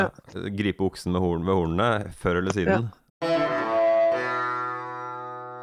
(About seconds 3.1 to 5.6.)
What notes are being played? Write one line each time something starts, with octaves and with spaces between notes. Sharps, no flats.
E3
D3
B2
A2
B2